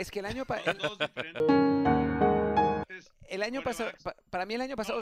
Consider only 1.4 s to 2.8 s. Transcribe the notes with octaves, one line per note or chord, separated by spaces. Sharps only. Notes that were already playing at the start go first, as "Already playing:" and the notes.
Already playing: D#3 A#4
C#4
D#2 F#5
G#3 F#5
D#3 G#5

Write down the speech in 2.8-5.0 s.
El año pasado. para mí, el año pasado.